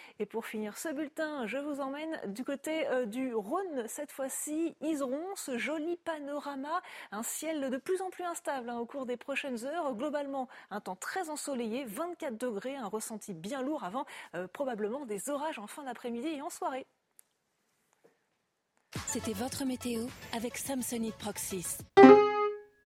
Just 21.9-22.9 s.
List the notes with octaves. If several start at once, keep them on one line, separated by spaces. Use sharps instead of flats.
G4
C4
G#4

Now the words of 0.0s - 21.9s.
Et pour finir ce bulletin, je vous emmène du côté euh, du Rhône, cette fois-ci, Iseron, ce joli panorama, un ciel de plus en plus instable hein, au cours des prochaines heures. Globalement, un temps très 24 degrés, un ressenti bien lourd avant euh, probablement des orages en fin d'après-midi et en soirée. C'était votre météo avec Samsonite Proxys.